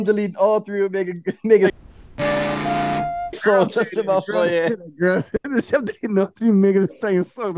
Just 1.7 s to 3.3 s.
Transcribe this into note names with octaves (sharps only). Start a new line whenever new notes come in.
D3 G#3 D5
F5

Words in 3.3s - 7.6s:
songs. That's about Girl, oh, yeah. girl, except they know three niggas singing songs